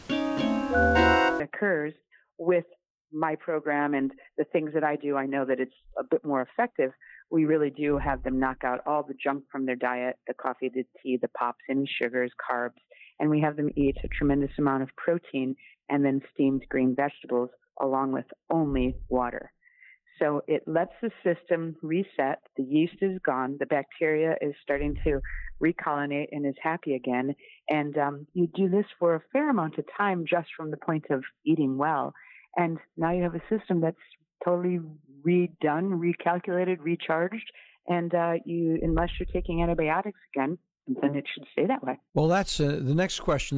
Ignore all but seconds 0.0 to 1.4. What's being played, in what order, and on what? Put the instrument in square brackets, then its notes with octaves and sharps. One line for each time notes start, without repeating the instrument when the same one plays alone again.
[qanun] C#4 D#4 D6
[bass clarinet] A3 [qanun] C4 C#4 C#5
[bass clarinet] D#2 [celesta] B4 F5 F#6
[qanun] C#4 E4 F#4 [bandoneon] C5 F#5 A#5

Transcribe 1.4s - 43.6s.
occurs with my program and the things that I do, I know that it's a bit more effective. We really do have them knock out all the junk from their diet, the coffee, the tea, the pops, any sugars, carbs, and we have them eat a tremendous amount of protein and then steamed green vegetables along with only water. So it lets the system reset. The yeast is gone. The bacteria is starting to recolonate and is happy again. And um, you do this for a fair amount of time just from the point of eating well. And now you have a system that's totally redone, recalculated, recharged. And uh, you, unless you're taking antibiotics again, then it should stay that way. Well, that's uh, the next question